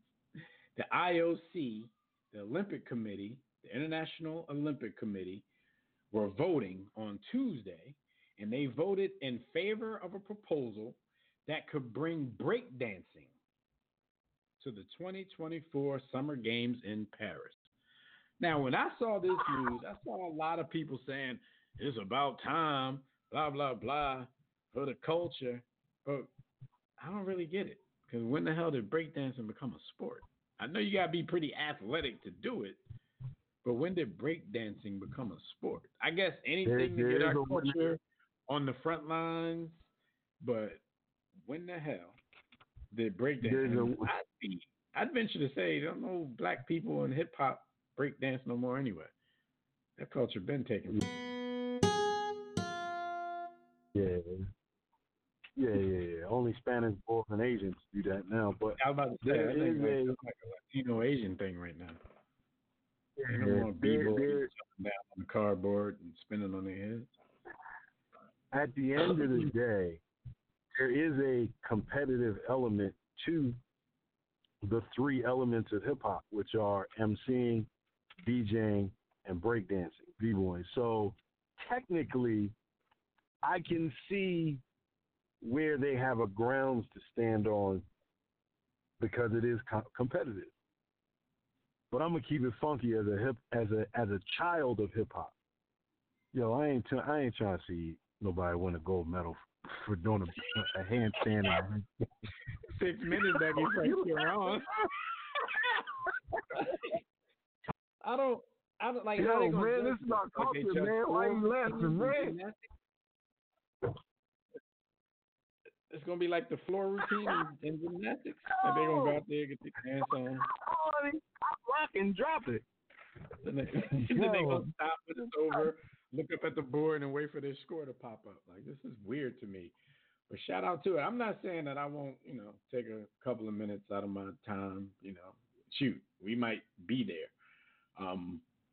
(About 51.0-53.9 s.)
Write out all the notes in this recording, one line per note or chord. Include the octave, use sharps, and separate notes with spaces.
B3
G#4
F4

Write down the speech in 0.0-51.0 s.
the IOC, the Olympic Committee, the International Olympic Committee, were voting on Tuesday, and they voted in favor of a proposal that could bring breakdancing to the 2024 Summer Games in Paris. Now, when I saw this news, I saw a lot of people saying it's about time, blah blah blah, for the culture, but I don't really get it because when the hell did breakdancing become a sport? I know you gotta be pretty athletic to do it, but when did breakdancing become a sport? I guess anything There- to get our is a winner. culture on the front lines, but when the hell did breakdancing? a- I'd, be, I'd venture to say, there don't know black people in hip hop breakdance no more anyway. That culture been taken.